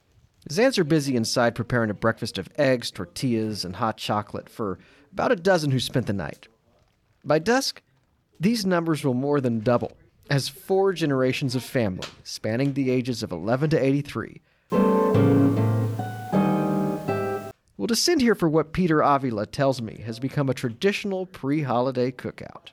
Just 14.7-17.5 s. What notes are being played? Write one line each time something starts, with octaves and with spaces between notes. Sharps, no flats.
G3 A3 B3 C#4 A4 C5
A2 C#3 E3 F3 A#3 C#4
A2 C3 A#3
F#5
D2 D#3 G3 D#5 G#5
G#2 G4 E5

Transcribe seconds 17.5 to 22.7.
will descend here for what Peter Avila tells me has become a traditional pre holiday cookout.